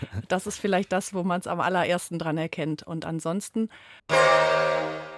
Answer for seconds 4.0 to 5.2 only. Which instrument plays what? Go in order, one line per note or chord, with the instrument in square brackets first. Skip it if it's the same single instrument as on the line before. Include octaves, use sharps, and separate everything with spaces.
[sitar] D#2 A#3 C5